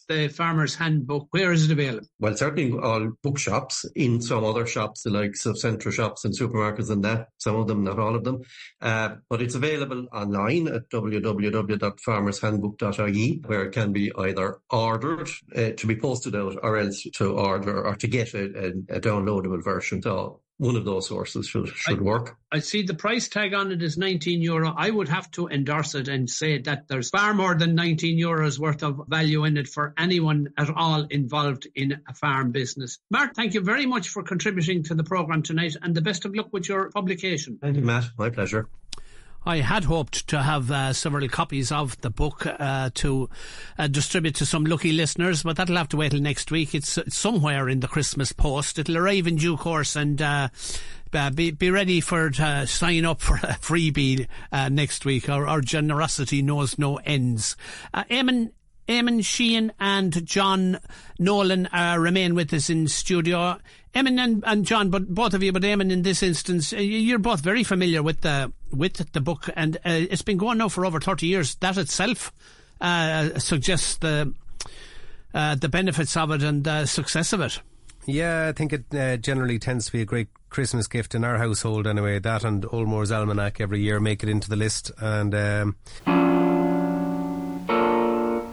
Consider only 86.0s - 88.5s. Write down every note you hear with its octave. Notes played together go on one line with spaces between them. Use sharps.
F3 F#3 C#4 D4 F4
A#3 D4 F4 A4 A#4 C#5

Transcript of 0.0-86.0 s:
The farmer's handbook, where is it available? Well, certainly all bookshops, in some other shops, the likes of central shops and supermarkets and that, some of them, not all of them. Uh, but it's available online at www.farmershandbook.ie where it can be either ordered uh, to be posted out or else to order or to get a, a, a downloadable version. So one of those sources should should I, work. I see the price tag on it is 19 euro. I would have to endorse it and say that there's far more than 19 euros worth of value in it for anyone at all involved in a farm business. Mark, thank you very much for contributing to the program tonight and the best of luck with your publication. Thank you, Matt. My pleasure. I had hoped to have uh, several copies of the book uh, to uh, distribute to some lucky listeners, but that'll have to wait till next week. It's, it's somewhere in the Christmas post. It'll arrive in due course, and uh, uh, be be ready for uh, sign up for a freebie next week. Our, our generosity knows no ends. Eamon Eamon Sheehan and John Nolan uh, remain with us in studio. Eamon and, and John, but both of you, but Eamon in this instance, uh, you're both very familiar with the with the book, and uh, it's been going now for over thirty years. That itself uh, suggests the uh, the benefits of it and the success of it. Yeah, I think it uh, generally tends to be a great Christmas gift in our household anyway. That and Old Moore's Almanac every year make it into the list. And um,